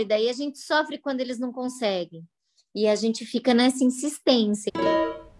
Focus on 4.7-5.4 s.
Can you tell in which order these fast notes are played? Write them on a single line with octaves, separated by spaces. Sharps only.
E4 C#5 A#4 D#5